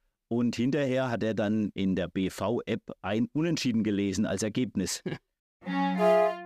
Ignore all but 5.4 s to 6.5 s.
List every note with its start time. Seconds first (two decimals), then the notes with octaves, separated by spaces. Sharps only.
5.64 F#3 C#4
5.99 F4 G#4 E5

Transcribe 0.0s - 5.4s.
Und hinterher hat er dann in der BV-App ein Unentschieden gelesen als Ergebnis.